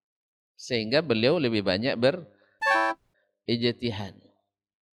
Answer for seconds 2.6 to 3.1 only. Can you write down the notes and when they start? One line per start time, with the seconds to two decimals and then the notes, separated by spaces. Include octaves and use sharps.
2.62 A5
2.66 C#5
2.70 G5
2.74 E4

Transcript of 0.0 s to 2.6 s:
Sehingga beliau lebih banyak ber